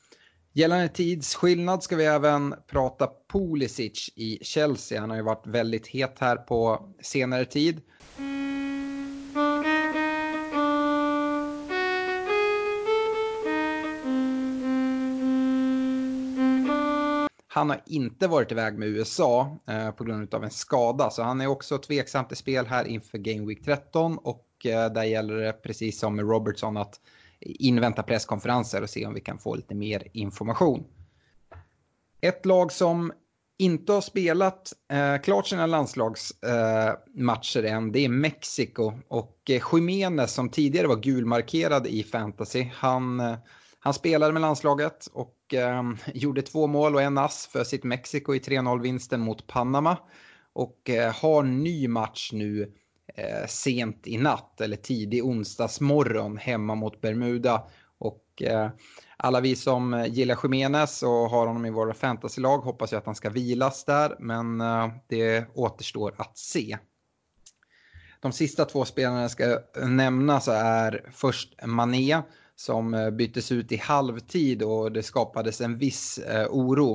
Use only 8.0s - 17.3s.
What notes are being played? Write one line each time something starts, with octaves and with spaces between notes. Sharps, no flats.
C#4
D4
D#4
D#4
D4
F#4
G#4
A4
A4
D#4
C4
C4
C4
C4
D4